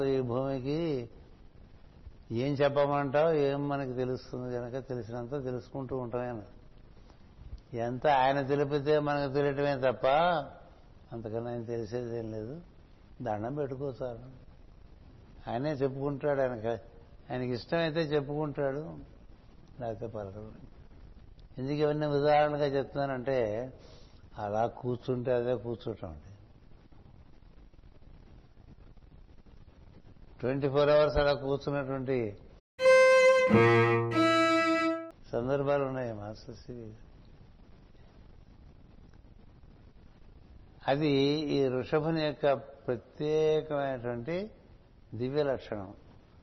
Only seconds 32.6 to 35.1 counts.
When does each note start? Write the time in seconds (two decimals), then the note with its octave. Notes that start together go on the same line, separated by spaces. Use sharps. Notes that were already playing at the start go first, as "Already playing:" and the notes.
32.80 C5
33.50 A#2
34.13 E4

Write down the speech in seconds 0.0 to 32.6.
ఈ భూమికి. ఏం చెప్పమంటావు? ఏం మనకి తెలుస్తుంది? కనుక తెలిసినంత తెలుసుకుంటూ ఉంటామేనా ఎంత ఆయన తెలిపితే మనకు తెలియటమే తప్ప అంతకన్నా ఆయన తెలిసేది ఏం లేదు. దండం పెట్టుకోసారు ఆయనే చెప్పుకుంటాడు ఆయన ఆయనకి ఇష్టమైతే చెప్పుకుంటాడు. లేకపోతే పలకడు. ఎందుకు ఇవన్నీ ఉదాహరణగా చెప్తున్నానంటే అలా కూర్చుంటే అదే కూర్చుంటాం అండి. ట్వంటీ ఫోర్ అవర్స్ అలా కూర్చున్నటువంటి